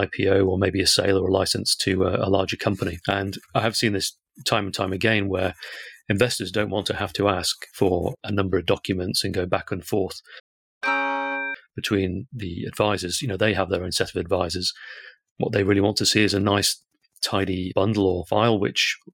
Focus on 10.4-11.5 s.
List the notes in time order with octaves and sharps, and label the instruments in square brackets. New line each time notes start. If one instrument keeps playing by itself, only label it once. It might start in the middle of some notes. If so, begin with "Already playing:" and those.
[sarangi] C#4 [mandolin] G#4 A#5 E6 [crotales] G6 D7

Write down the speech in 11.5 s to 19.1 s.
between the advisors. You know, they have their own set of advisors. What they really want to see is a nice, tidy bundle or file which